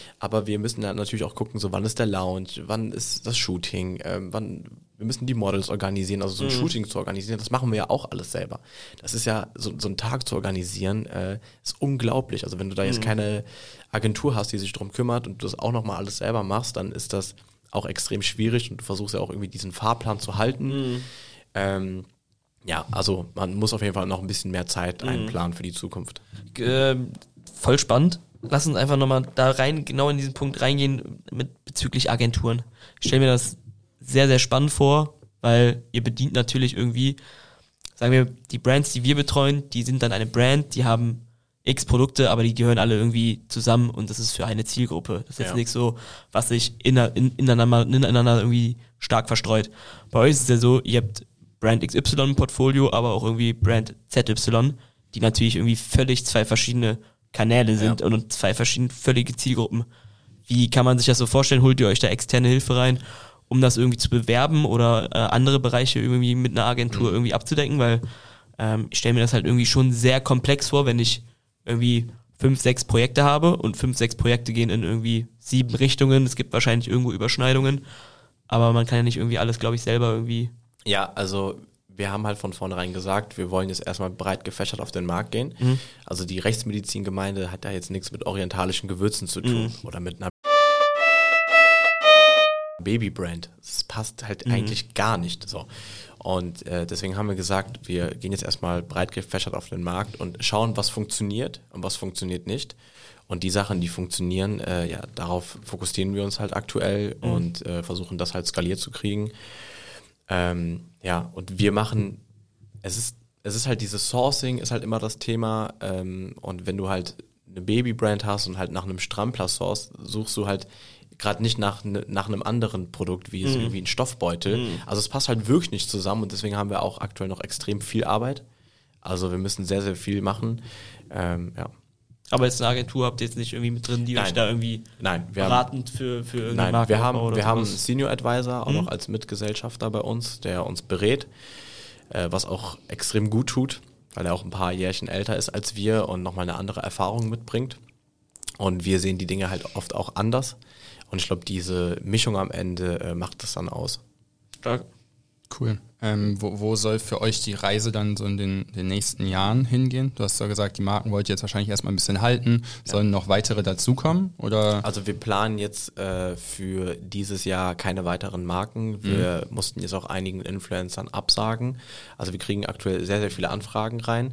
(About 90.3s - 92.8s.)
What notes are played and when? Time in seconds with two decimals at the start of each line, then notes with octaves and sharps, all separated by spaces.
90.46 D5
90.97 E5
91.49 E5
92.03 D#5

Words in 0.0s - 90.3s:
Aber wir müssen dann natürlich auch gucken, so wann ist der Lounge, wann ist das Shooting, ähm, wann, wir müssen die Models organisieren, also so ein Shooting zu organisieren, das machen wir ja auch alles selber. Das ist ja, so, so einen Tag zu organisieren, äh, ist unglaublich. Also wenn du da jetzt keine Agentur hast, die sich drum kümmert und du das auch nochmal alles selber machst, dann ist das auch extrem schwierig und du versuchst ja auch irgendwie diesen Fahrplan zu halten. Ähm, ja, also man muss auf jeden Fall noch ein bisschen mehr Zeit einplanen für die Zukunft. Ähm, voll spannend. Lass uns einfach nochmal da rein, genau in diesen Punkt reingehen mit bezüglich Agenturen. Ich stelle mir das sehr, sehr spannend vor, weil ihr bedient natürlich irgendwie, sagen wir, die Brands, die wir betreuen, die sind dann eine Brand, die haben x Produkte, aber die gehören alle irgendwie zusammen und das ist für eine Zielgruppe. Das ist jetzt Ja. nicht so, was sich in, ineinander, ineinander irgendwie stark verstreut. Bei euch ist es ja so, ihr habt Brand XY im Portfolio, aber auch irgendwie Brand ZY, die natürlich irgendwie völlig zwei verschiedene Kanäle sind Ja. und zwei verschiedene völlige Zielgruppen. Wie kann man sich das so vorstellen? Holt ihr euch da externe Hilfe rein, um das irgendwie zu bewerben oder äh, andere Bereiche irgendwie mit einer Agentur Mhm. irgendwie abzudecken? Weil ähm, ich stelle mir das halt irgendwie schon sehr komplex vor, wenn ich irgendwie fünf, sechs Projekte habe und fünf, sechs Projekte gehen in irgendwie sieben Richtungen. Es gibt wahrscheinlich irgendwo Überschneidungen, aber man kann ja nicht irgendwie alles, glaube ich, selber irgendwie. Ja, also wir haben halt von vornherein gesagt, wir wollen jetzt erstmal breit gefächert auf den Markt gehen. Also die Rechtsmedizingemeinde hat da jetzt nichts mit orientalischen Gewürzen zu tun oder mit einer